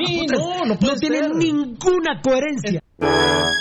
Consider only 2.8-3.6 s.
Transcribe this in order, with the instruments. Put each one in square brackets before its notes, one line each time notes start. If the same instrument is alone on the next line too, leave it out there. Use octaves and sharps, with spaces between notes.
[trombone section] E2 [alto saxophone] D3 [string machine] G#6